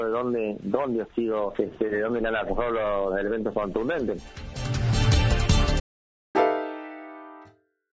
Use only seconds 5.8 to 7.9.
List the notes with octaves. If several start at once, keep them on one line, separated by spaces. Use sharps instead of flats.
D#4 G4 A4 B4 E5 F5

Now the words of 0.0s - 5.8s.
de dónde, dónde ha sido, este, de dónde han acusado los elementos contundentes.